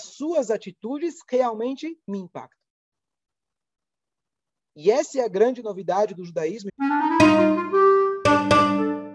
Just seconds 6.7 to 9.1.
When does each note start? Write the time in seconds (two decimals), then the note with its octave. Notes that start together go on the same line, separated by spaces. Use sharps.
6.80 C#4
6.89 D4
7.00 D#4
7.10 E4
7.20 D#4 F4
7.38 F4
7.55 F4
7.73 G4
8.25 D4
8.51 D4
8.78 A4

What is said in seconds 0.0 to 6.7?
suas atitudes realmente me impactam. E essa é a grande novidade do judaísmo